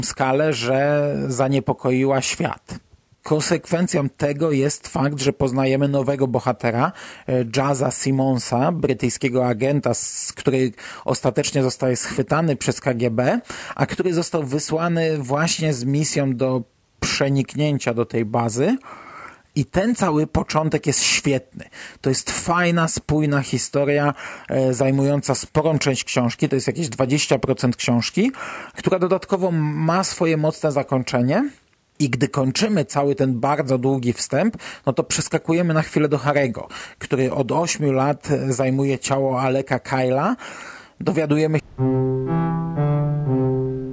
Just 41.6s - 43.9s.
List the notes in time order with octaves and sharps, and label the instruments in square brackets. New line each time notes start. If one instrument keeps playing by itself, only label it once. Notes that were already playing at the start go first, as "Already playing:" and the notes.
[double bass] C3
E3
D3
C3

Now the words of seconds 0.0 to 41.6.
skalę, że zaniepokoiła świat. Konsekwencją tego jest fakt, że poznajemy nowego bohatera, e, Jazza Simonsa, brytyjskiego agenta, który ostatecznie zostaje schwytany przez KGB, a który został wysłany właśnie z misją do przeniknięcia do tej bazy. I ten cały początek jest świetny. To jest fajna, spójna historia, e, zajmująca sporą część książki, to jest jakieś 20% książki, która dodatkowo ma swoje mocne zakończenie. I gdy kończymy cały ten bardzo długi wstęp, no to przeskakujemy na chwilę do Harego, który od 8 lat zajmuje ciało Aleka Kyla. Dowiadujemy